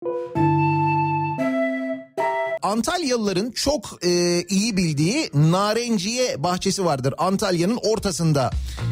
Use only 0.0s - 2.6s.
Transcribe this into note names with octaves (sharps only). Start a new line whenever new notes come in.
F4 B4
G2 D3 E4 A5
C4 E5
G4 E5 A#5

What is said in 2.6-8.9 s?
Antalyalıların çok e, iyi bildiği Narenciye bahçesi vardır. Antalya'nın ortasında.